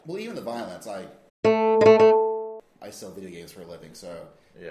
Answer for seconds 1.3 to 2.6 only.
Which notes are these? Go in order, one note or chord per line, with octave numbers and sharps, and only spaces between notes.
A3
G#3
A3
A3